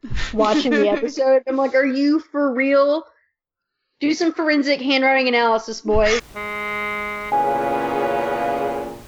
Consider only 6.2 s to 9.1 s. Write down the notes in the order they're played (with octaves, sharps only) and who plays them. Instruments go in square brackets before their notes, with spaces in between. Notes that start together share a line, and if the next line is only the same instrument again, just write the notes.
[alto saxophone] G#3
[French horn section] A#2 C#3 [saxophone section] E3 B3 G#4 [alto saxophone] C#4 [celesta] G#5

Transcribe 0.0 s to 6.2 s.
watching the episode. I'm like, are you for real? Do some forensic handwriting analysis, boy.